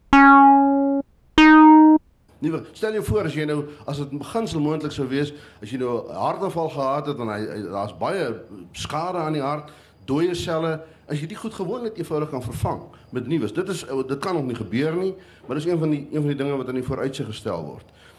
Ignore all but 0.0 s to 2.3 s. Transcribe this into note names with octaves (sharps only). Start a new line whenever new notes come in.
C#4
D#4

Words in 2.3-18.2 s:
Nuwe. Stel jou voor as jy nou as dit beginsel moontlik sou wees, as jy nou 'n hartaanval gehad het en hy, daar's baie skade aan die hart, dooie selle, as jy dit goed gewoon net eenvoudig kan vervang met nuus. Dit is dit kan nog nie gebeur nie, maar dis een van die een van die dinge wat in die vooruitsig gestel word.